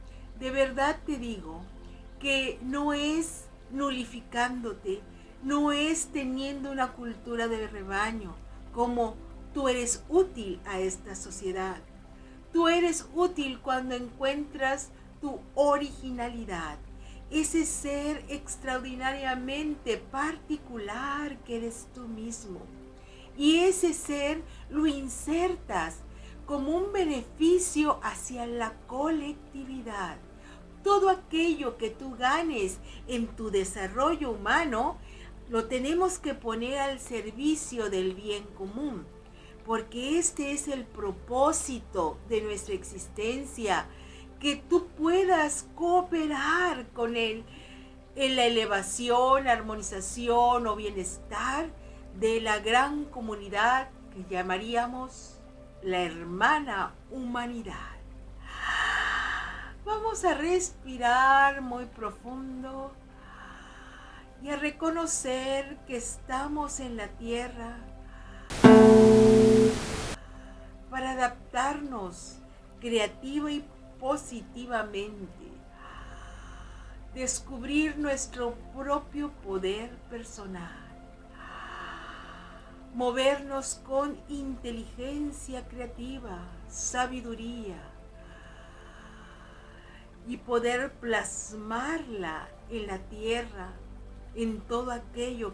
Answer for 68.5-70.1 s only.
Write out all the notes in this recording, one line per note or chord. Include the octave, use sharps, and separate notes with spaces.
B2 A3